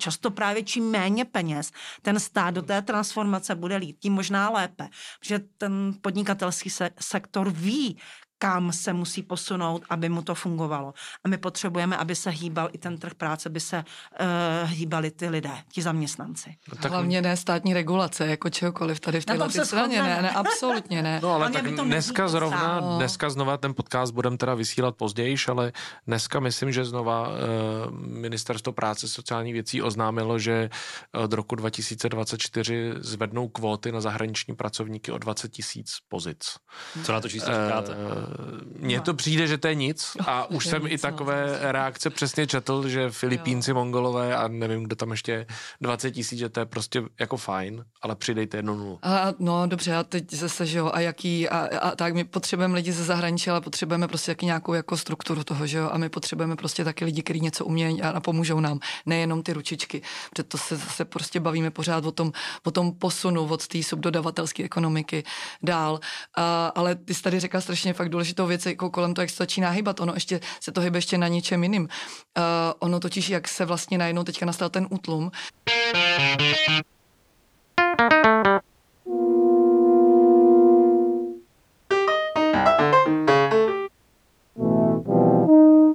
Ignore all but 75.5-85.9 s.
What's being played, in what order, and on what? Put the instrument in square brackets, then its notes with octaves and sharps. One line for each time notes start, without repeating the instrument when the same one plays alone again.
[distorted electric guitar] A#3
F3
C#3
D3
D#4
D#3
[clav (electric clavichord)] F4
A#3
D#4
A3
G3
[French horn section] A#3 B3 F4
[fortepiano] G4
D#5
D#4
C2
E5
D3
C5
D#3
C#3
A3
G4
[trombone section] A1 B2 E3 A3
B2 E3 F3 G3 C4
D#4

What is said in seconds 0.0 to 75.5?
Často právě čím méně peněz ten stát do té transformace bude lít, tím možná lépe. Protože ten podnikatelský se, sektor ví, kam se musí posunout, aby mu to fungovalo. A my potřebujeme, aby se hýbal i ten trh práce, aby se uh, hýbali ty lidé, ti zaměstnanci. No, tak... Hlavně ne státní regulace, jako čehokoliv tady v této straně, ne, ne, absolutně ne. No ale tak dneska zrovna, no. dneska znova ten podcast budeme teda vysílat později, ale dneska myslím, že znova uh, ministerstvo práce sociální věcí oznámilo, že od roku 2024 zvednou kvóty na zahraniční pracovníky o 20 tisíc pozic. Co na to číslo říkáte? Mně to přijde, že to je nic. A už jsem i takové reakce přesně četl, že Filipínci, Mongolové a nevím, kdo tam ještě 20 tisíc, že to je prostě jako fajn, ale přidejte jednu nulu. A, no dobře, a teď zase, že jo, a jaký, a, a tak my potřebujeme lidi ze zahraničí, ale potřebujeme prostě jaký nějakou jako strukturu toho, že jo, a my potřebujeme prostě taky lidi, kteří něco umějí a, a pomůžou nám, nejenom ty ručičky, protože to se zase prostě bavíme pořád o tom, o tom posunu od té subdodavatelské ekonomiky dál, a, ale ty jsi tady řekla strašně fakt důležitou věc jako kolem toho, jak se začíná hýbat. Ono ještě se to hýbe ještě na něčem jiným. Uh, ono totiž, jak se vlastně najednou teďka nastal ten útlum,